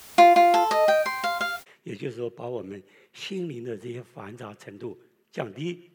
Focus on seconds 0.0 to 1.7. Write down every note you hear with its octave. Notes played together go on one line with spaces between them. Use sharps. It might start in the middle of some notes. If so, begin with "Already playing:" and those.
F4
F4
A4
D#5
G5
C6
F5
F5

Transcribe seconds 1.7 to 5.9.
也就是说把我们心灵的这些繁杂程度降低。